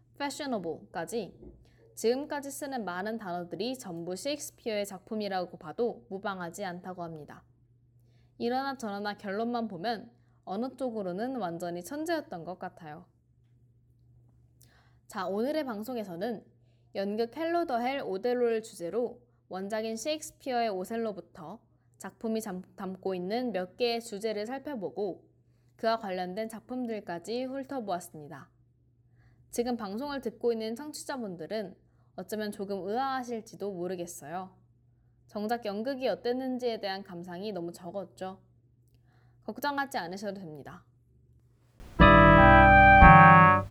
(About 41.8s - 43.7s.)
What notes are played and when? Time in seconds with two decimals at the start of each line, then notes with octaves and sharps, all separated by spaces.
42.00 A1 G2 D#3 E4 D5 D#6
42.39 B1 G5
43.02 D3 E3 F#3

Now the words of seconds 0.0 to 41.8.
fashionable까지 지금까지 쓰는 많은 단어들이 전부 셰익스피어의 작품이라고 봐도 무방하지 않다고 합니다. 이러나 저러나 결론만 보면 어느 쪽으로는 완전히 천재였던 것 같아요. 자, 오늘의 방송에서는 연극 Hello the Hell 오델로를 주제로 원작인 셰익스피어의 오셀로부터 작품이 담고 있는 몇 개의 주제를 살펴보고 그와 관련된 작품들까지 훑어보았습니다. 지금 방송을 듣고 있는 청취자분들은 어쩌면 조금 의아하실지도 모르겠어요. 정작 연극이 어땠는지에 대한 감상이 너무 적었죠. 걱정하지 않으셔도 됩니다.